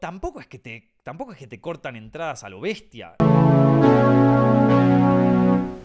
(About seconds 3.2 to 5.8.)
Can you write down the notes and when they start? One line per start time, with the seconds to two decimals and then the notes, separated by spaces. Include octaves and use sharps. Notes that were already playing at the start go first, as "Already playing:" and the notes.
Already playing: C#3 E3 A3
3.81 B2 A3 C#4
4.68 B2 F#3 C#4